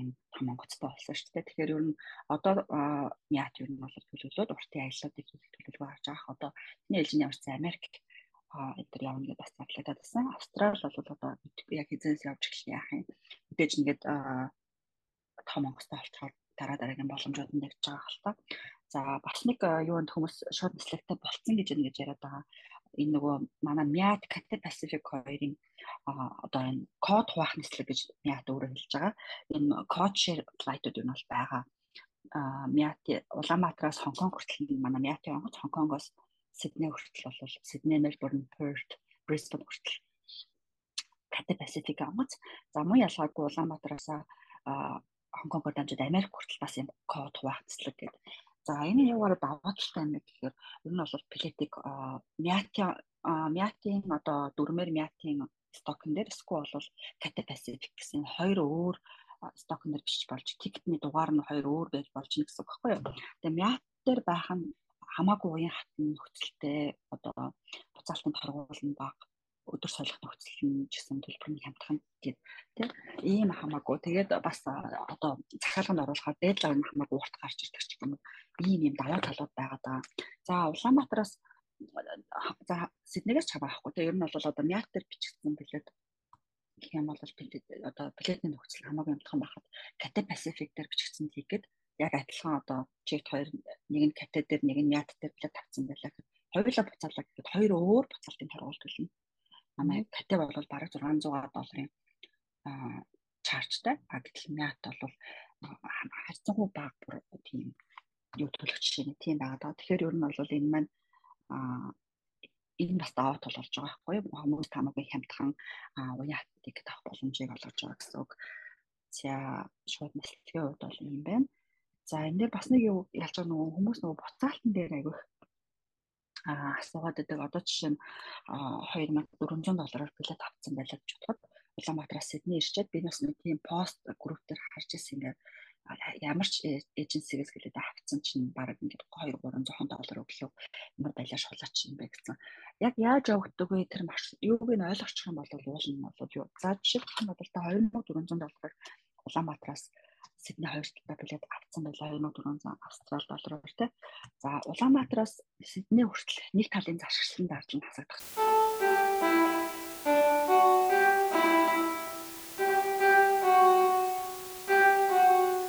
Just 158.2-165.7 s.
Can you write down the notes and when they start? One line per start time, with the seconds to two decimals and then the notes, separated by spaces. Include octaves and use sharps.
158.37 A4
158.80 G4
159.22 E4
160.06 D4
160.48 F#4
160.90 G4
161.32 E4
162.58 G4
163.00 G4
163.42 F#4
164.68 G4
165.10 F#4